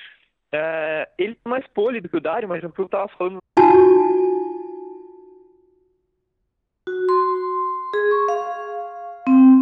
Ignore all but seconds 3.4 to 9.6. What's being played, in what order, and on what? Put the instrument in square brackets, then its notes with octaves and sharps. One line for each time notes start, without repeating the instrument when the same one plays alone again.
[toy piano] D#4 F4 F#4 G#5 A5
[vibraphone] F#4
C6
G#4
C#6
F5
C4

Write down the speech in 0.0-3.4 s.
Uh, ele é mais polido que o Dário, mas é o que eu estava falando